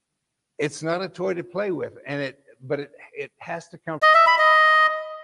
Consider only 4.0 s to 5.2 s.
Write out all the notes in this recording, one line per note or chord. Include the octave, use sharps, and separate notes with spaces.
D#5
E5
B5
D#5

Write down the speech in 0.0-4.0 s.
It's not a toy to play with, and it but it, it has to come